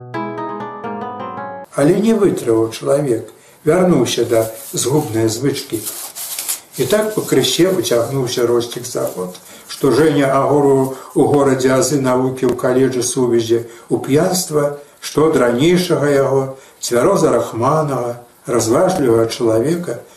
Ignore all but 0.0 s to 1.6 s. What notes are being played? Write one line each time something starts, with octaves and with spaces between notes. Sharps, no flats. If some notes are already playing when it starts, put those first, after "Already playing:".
Already playing: B2
G#3 E4
D#4
G#3
D4
G#2 A#3
B3
F#3 C4
C#4